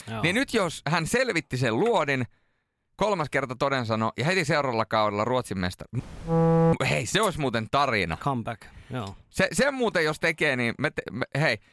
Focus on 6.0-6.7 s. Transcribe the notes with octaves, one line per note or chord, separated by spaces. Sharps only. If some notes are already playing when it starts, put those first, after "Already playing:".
E3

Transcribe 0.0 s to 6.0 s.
Joo. Niin nyt jos hän selvitti sen luodin, kolmas kerta toden sano, ja heti seuraavalla kaudella Ruotsin mesta.